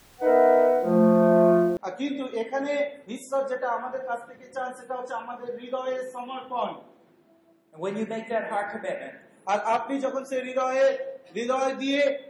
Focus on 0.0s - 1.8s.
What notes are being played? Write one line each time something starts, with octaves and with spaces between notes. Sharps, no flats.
B3 D#4 A#4 B4 E5 F#5
F3 A3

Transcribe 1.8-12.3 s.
কিন্তু এখানে ঈশ্বর যেটা আমাদের কাছ থেকে চান সেটা হচ্ছে আমাদের হৃদয়ের সমর্পণ And when you make that heart commitment, আর আপনি যখন সেই হৃদয়ে হৃদয় দিয়ে